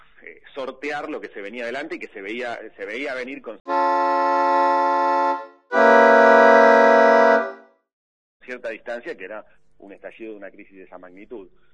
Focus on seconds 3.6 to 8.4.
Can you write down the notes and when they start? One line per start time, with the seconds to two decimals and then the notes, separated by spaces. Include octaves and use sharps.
3.68 C#4 F4 A4
5.72 A#3 C#4 E4 G4 B4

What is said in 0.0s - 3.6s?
eh, sortear lo que se venía adelante y que se veía se veía venir con